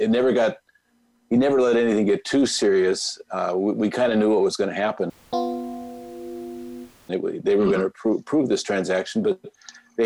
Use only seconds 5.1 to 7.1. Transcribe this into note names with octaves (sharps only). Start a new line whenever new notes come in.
B3 F4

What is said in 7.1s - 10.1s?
It, they were mm-hmm. going to approve, approve this transaction, but they